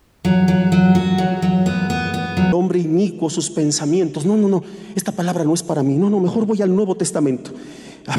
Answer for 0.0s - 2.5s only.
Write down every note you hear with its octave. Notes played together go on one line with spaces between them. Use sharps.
F#3
F#3
F#3
F#4
F#3
F#3
B3
B3
B3
F#3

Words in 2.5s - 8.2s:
hombre inicuo sus pensamientos. No, no, no, esta palabra no es para mí. No, no, mejor voy al Nuevo Testamento. A